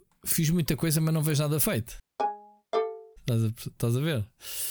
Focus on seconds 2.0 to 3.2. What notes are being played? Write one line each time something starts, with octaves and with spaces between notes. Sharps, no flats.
G#3 G#5
G4 A4 F5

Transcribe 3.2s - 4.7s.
Estás a, estás a ver?